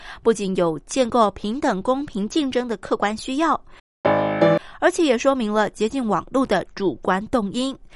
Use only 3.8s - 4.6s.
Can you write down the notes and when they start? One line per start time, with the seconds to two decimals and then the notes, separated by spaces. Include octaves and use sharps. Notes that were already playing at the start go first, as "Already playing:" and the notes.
4.05 G#1 D5
4.41 E3 D5